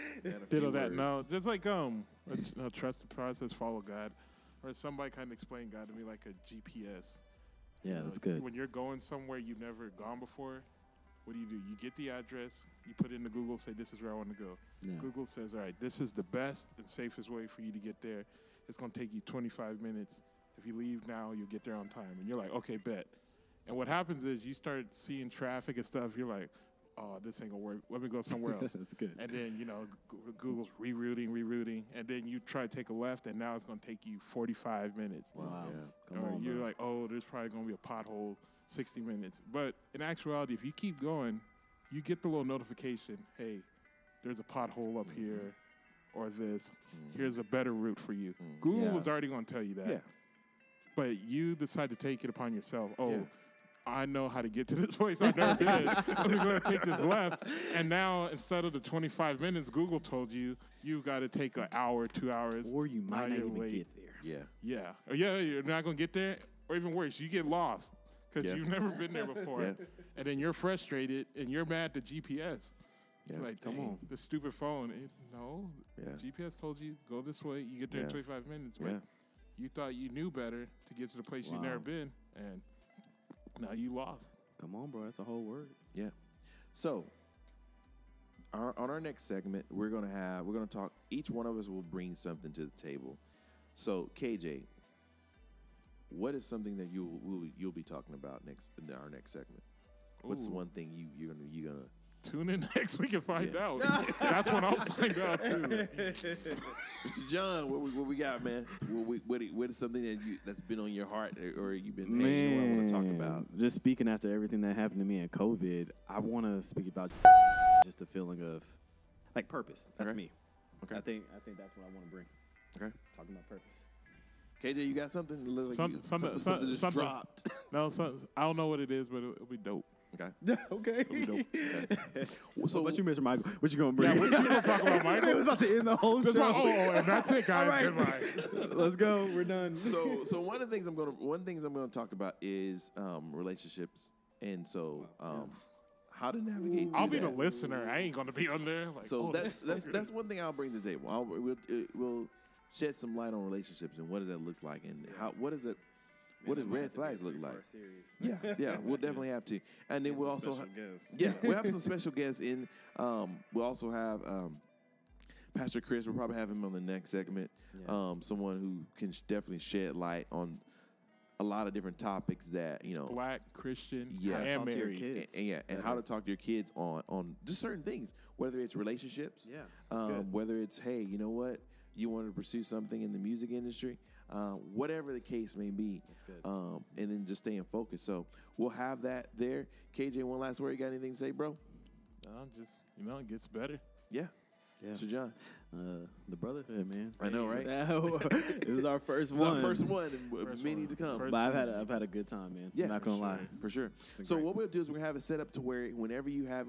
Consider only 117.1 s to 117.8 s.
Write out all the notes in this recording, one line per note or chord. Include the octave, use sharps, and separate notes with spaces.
F#5